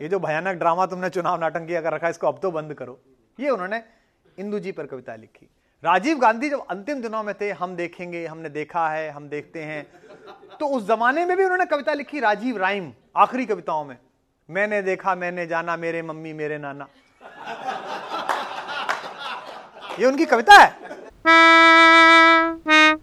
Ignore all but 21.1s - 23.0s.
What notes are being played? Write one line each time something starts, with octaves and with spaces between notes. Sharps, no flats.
E4
D#4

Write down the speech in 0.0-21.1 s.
ये जो भयानक ड्रामा तुमने चुनाव नाटंकी कर रखा, इसको अब तो बंद करो। ये उन्होंने इंदू जी पर कविता लिखी। राजीव गांधी जब अंतिम दिनों में थे, हम देखेंगे, हमने देखा है, हम देखते हैं। तो उस जमाने में भी उन्होंने कविता लिखी, राजीव राइम, आखिरी कविताओं में। मैंने देखा, मैंने जाना, मेरे मम्मी, मेरे नाना। ये उनकी कविता है,